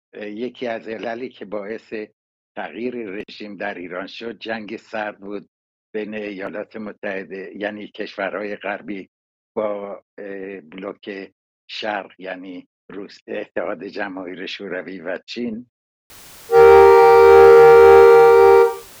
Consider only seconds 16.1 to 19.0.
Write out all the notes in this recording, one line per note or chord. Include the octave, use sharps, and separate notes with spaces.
G4 A#4